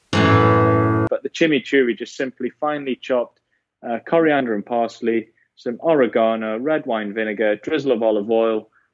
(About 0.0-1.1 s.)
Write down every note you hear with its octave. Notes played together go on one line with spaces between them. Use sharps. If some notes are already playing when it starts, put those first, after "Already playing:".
F#2 A2 E3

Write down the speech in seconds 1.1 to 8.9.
But the chimichurri, just simply finely chopped uh, coriander and parsley, some oregano, red wine vinegar, drizzle of olive oil,